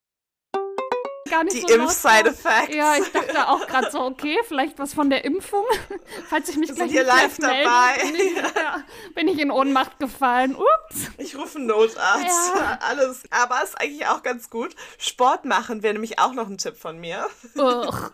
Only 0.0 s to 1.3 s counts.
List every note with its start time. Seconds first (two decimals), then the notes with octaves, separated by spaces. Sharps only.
0.54 G4
0.78 C5
0.92 B4
1.05 C#5